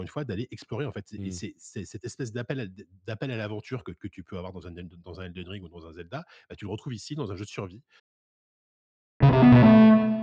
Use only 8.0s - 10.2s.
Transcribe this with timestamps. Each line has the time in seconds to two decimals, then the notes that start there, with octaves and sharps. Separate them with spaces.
9.23 C#3
9.32 C3
9.42 B3
9.52 B2
9.62 A3